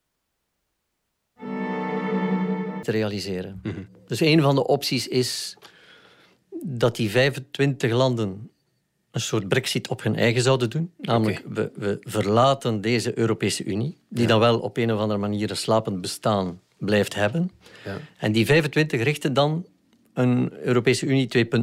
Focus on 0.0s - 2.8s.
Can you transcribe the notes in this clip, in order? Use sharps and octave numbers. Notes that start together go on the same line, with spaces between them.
D#3 F#3 G3 B3 A4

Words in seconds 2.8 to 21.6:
te realiseren. Dus een van de opties is dat die 25 landen een soort brexit op hun eigen zouden doen. Namelijk, we, we verlaten deze Europese Unie, die dan wel op een of andere manier een slapend bestaan blijft hebben. Ja. En die 25 richten dan een Europese Unie